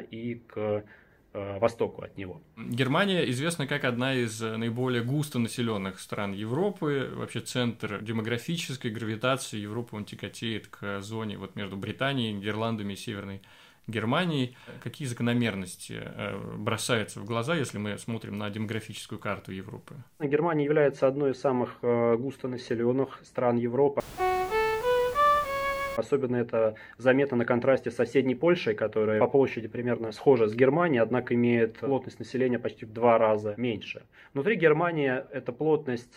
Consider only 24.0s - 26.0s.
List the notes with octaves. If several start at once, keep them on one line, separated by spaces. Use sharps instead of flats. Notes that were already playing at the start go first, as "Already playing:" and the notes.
F#4
A4
B4
D5
C#5